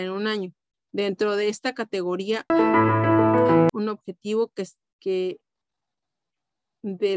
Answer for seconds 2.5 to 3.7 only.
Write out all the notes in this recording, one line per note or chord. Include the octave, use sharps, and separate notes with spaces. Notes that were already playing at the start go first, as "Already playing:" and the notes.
Already playing: E4 E5
A3
A2
A2
E4
A3
B3
E3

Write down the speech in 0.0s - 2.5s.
en un año. Dentro de esta categoría,